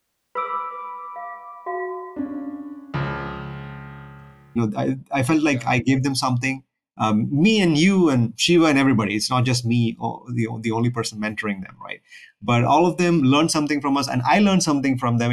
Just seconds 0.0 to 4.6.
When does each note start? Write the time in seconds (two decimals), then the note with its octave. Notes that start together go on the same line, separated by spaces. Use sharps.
0.35 B4 B5 D6 E6
1.16 F5
1.66 F#4 F5 A5
2.16 C#4 D4
2.94 C#2 F3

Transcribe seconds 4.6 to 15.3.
know i, I felt like i gave them something um, me and you and shiva and everybody it's not just me the, the only person mentoring them right but all of them learned something from us and i learned something from them